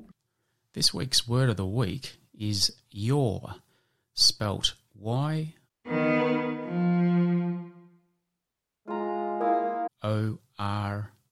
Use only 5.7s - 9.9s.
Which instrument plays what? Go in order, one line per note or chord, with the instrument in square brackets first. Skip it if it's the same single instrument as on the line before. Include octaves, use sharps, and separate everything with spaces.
[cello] D#3 B3
F3
[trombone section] G#3 [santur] F4 A#5
[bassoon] A#3 [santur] E4 F5 D#6